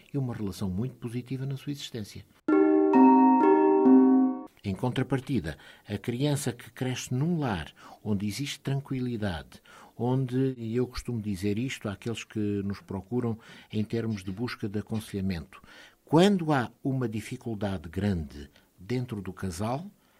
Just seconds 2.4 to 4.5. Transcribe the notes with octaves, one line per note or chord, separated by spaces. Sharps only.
D#4 G4
C4 A#5
D#4 G4
C4